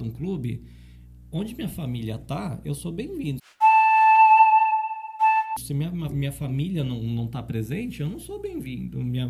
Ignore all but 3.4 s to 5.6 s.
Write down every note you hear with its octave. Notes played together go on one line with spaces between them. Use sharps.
A5
A5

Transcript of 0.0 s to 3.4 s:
um clube, onde minha família tá, eu sou bem-vindo.